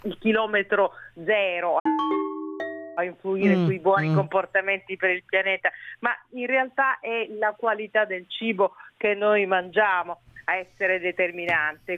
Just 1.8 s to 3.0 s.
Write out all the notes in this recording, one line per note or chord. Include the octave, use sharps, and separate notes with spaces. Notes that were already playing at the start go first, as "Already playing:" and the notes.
D#4
C#6
G4
E5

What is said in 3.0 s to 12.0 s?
a influire mm, sui buoni mm. comportamenti per il pianeta, ma in realtà è la qualità del cibo che noi mangiamo a essere determinante.